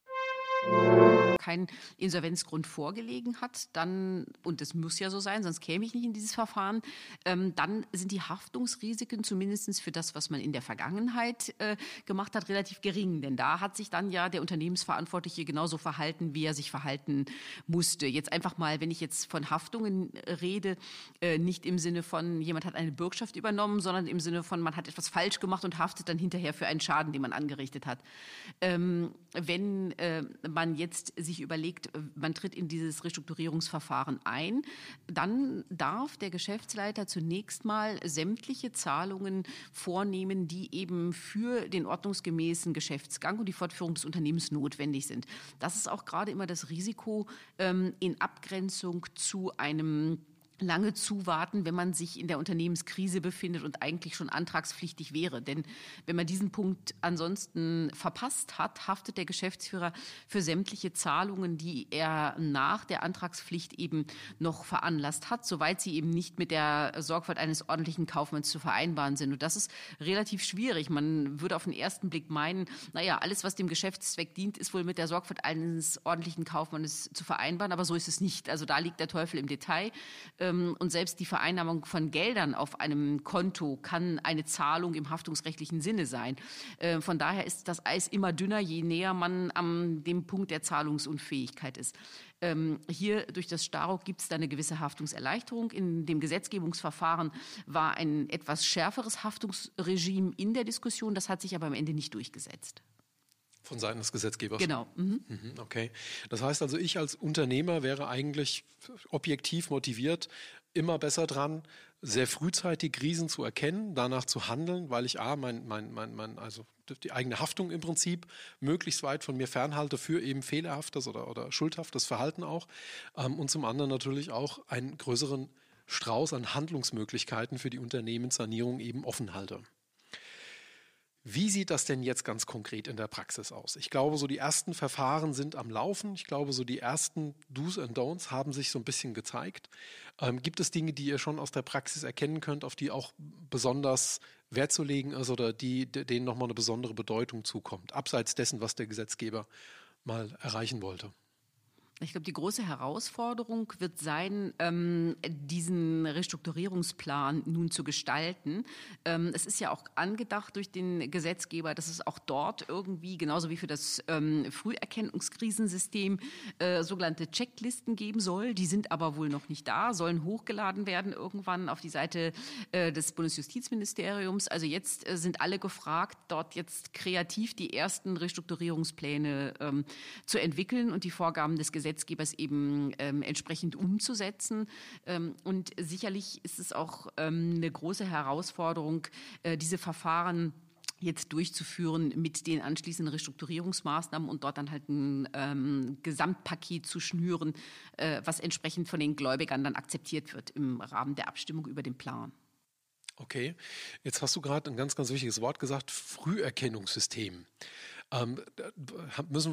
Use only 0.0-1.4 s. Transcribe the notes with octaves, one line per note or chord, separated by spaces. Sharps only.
C5
C5
A#2 F#3 A3 C5
C5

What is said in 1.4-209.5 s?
kein Insolvenzgrund vorgelegen hat, dann, und das muss ja so sein, sonst käme ich nicht in dieses Verfahren, ähm, dann sind die Haftungsrisiken zumindest für das, was man in der Vergangenheit äh, gemacht hat, relativ gering. Denn da hat sich dann ja der Unternehmensverantwortliche genauso verhalten, wie er sich verhalten musste. Jetzt einfach mal, wenn ich jetzt von Haftungen rede, äh, nicht im Sinne von, jemand hat eine Bürger Bürgschaft übernommen, sondern im Sinne von, man hat etwas falsch gemacht und haftet dann hinterher für einen Schaden, den man angerichtet hat. Ähm, wenn äh, man jetzt sich überlegt, man tritt in dieses Restrukturierungsverfahren ein, dann darf der Geschäftsleiter zunächst mal sämtliche Zahlungen vornehmen, die eben für den ordnungsgemäßen Geschäftsgang und die Fortführung des Unternehmens notwendig sind. Das ist auch gerade immer das Risiko ähm, in Abgrenzung zu einem lange zuwarten, wenn man sich in der Unternehmenskrise befindet und eigentlich schon antragspflichtig wäre. Denn wenn man diesen Punkt ansonsten verpasst hat, haftet der Geschäftsführer für sämtliche Zahlungen, die er nach der Antragspflicht eben noch veranlasst hat, soweit sie eben nicht mit der Sorgfalt eines ordentlichen Kaufmanns zu vereinbaren sind. Und das ist relativ schwierig. Man würde auf den ersten Blick meinen, naja, alles, was dem Geschäftszweck dient, ist wohl mit der Sorgfalt eines ordentlichen Kaufmanns zu vereinbaren. Aber so ist es nicht. Also da liegt der Teufel im Detail. Ähm, und selbst die Vereinnahmung von Geldern auf einem Konto kann eine Zahlung im haftungsrechtlichen Sinne sein. Äh, von daher ist das Eis immer dünner, je näher man am dem Punkt der Zahlungsunfähigkeit ist. Ähm, hier durch das Starock gibt es da eine gewisse Haftungserleichterung. In dem Gesetzgebungsverfahren war ein etwas schärferes Haftungsregime in der Diskussion. Das hat sich aber am Ende nicht durchgesetzt. Von Seiten des Gesetzgebers. Genau. Mhm. mhm. Okay. Das heißt also, ich als Unternehmer wäre eigentlich objektiv motiviert, immer besser dran, sehr frühzeitig Krisen zu erkennen, danach zu handeln, weil ich A, mein, mein, mein, mein, also die eigene Haftung im Prinzip möglichst weit von mir fernhalte für eben fehlerhaftes oder, oder schuldhaftes Verhalten auch. Ähm, und zum anderen natürlich auch einen größeren Strauß an Handlungsmöglichkeiten für die Unternehmenssanierung eben offen halte. Wie sieht das denn jetzt ganz konkret in der Praxis aus? Ich glaube, so die ersten Verfahren sind am Laufen. Ich glaube, so die ersten Do's and Don'ts haben sich so ein bisschen gezeigt. Ähm, gibt es Dinge, die ihr schon aus der Praxis erkennen könnt, auf die auch besonders Wert zu legen ist oder die, denen nochmal eine besondere Bedeutung zukommt, abseits dessen, was der Gesetzgeber mal erreichen wollte? Ich glaube, die große Herausforderung wird sein, ähm, diesen Restrukturierungsplan nun zu gestalten. Ähm, es ist ja auch angedacht durch den Gesetzgeber, dass es auch dort irgendwie, genauso wie für das ähm, Früherkennungskrisensystem, äh, sogenannte Checklisten geben soll. Die sind aber wohl noch nicht da, sollen hochgeladen werden irgendwann auf die Seite äh, des Bundesjustizministeriums. Also jetzt äh, sind alle gefragt, dort jetzt kreativ die ersten Restrukturierungspläne ähm, zu entwickeln und die Vorgaben des Gesetzgebers Gesetzgebers eben ähm, entsprechend umzusetzen. Ähm, und sicherlich ist es auch ähm, eine große Herausforderung, äh, diese Verfahren jetzt durchzuführen mit den anschließenden Restrukturierungsmaßnahmen und dort dann halt ein ähm, Gesamtpaket zu schnüren, äh, was entsprechend von den Gläubigern dann akzeptiert wird im Rahmen der Abstimmung über den Plan. Okay, jetzt hast du gerade ein ganz, ganz wichtiges Wort gesagt, Früherkennungssystem. Ähm, müssen